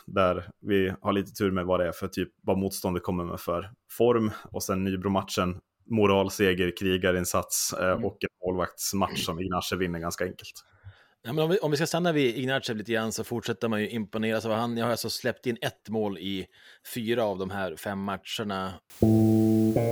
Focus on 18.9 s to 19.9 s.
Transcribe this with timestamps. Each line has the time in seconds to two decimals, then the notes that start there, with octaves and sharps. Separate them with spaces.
19.02 A2
19.76 A#2